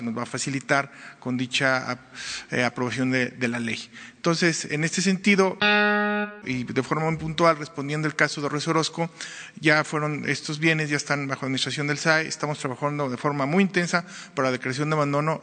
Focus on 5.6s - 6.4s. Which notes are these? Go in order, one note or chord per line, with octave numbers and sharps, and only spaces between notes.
G#3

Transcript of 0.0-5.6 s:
nos va a facilitar con dicha eh, aprobación de, la ley. Entonces, en este sentido,